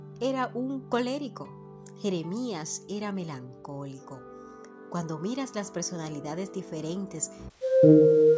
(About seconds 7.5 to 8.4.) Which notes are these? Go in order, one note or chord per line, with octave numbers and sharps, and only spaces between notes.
C5
D#3 A#4